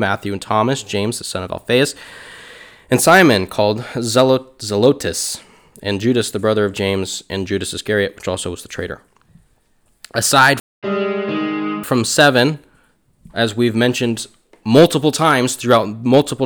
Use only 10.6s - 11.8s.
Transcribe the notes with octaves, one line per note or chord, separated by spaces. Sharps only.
G3 G#3
D#3 G#3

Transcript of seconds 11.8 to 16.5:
from seven, as we've mentioned multiple times throughout multiple